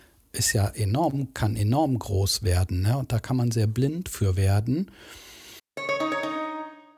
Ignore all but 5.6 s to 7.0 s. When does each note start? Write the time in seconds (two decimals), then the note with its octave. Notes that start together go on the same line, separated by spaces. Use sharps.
5.77 C#5
5.89 C#5
6.00 D#4
6.12 C#5
6.23 D#4